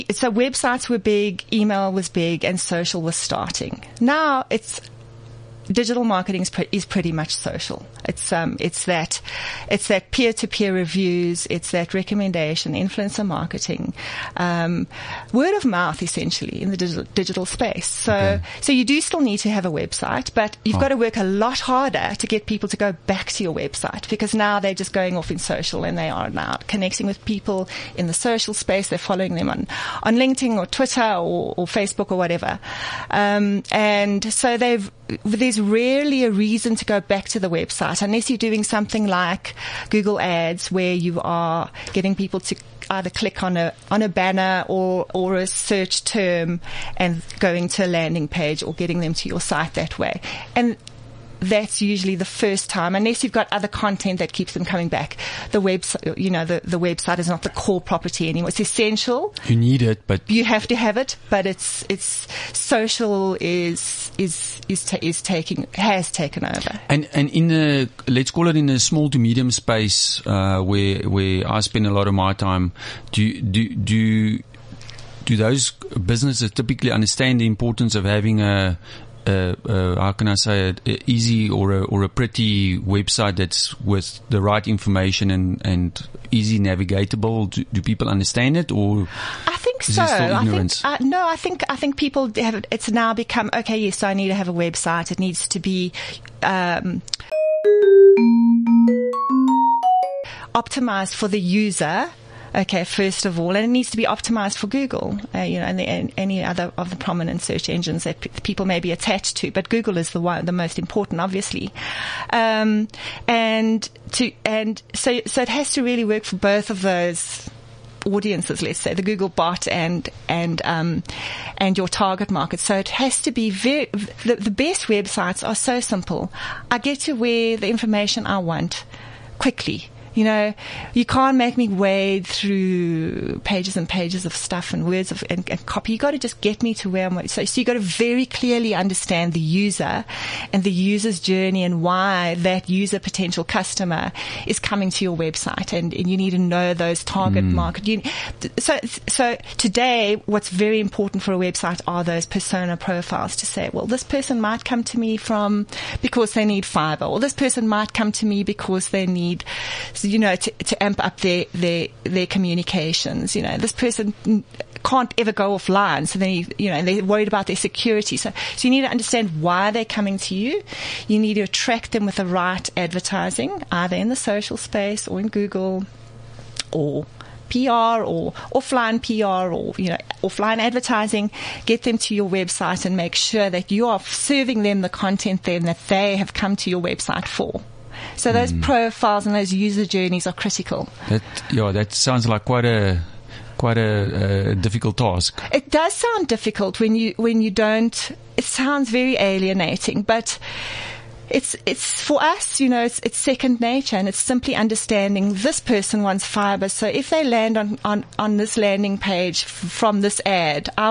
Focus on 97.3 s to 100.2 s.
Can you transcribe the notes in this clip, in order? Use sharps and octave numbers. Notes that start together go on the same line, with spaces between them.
D#5
G#4
G4
A#3
A#3
B4
C#6
C4
A#5
F#5
C#5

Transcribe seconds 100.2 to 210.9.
optimized for the user Okay, first of all, and it needs to be optimized for Google, uh, you know, and, the, and, any other of the prominent search engines that p- people may be attached to. But Google is the one, the most important, obviously. Um, and to and so so it has to really work for both of those audiences, let's say the Google bot and and um, and your target market. So it has to be very. The, the best websites are so simple. I get to where the information I want quickly. You know, you can't make me wade through pages and pages of stuff and words of and, and copy. You got to just get me to where I'm. So, so you got to very clearly understand the user and the user's journey and why that user potential customer is coming to your website, and, and you need to know those target mm. market. You, so, so today, what's very important for a website are those persona profiles to say, well, this person might come to me from because they need fiber, or this person might come to me because they need you know, to, to amp up their, their, their communications. You know, this person can't ever go offline. So they, you know, and they're worried about their security. So, so you need to understand why they're coming to you. You need to attract them with the right advertising, either in the social space or in Google or PR or offline PR or, you know, offline advertising, get them to your website and make sure that you are serving them the content then that they have come to your website for. So those mm. profiles and those user journeys are critical. That, yeah, that sounds like quite a quite a, a, difficult task. It does sound difficult when you when you don't. It sounds very alienating, but it's it's for us, you know, it's it's second nature, and it's simply understanding this person wants fiber. So if they land on on on this landing page f- from this ad, I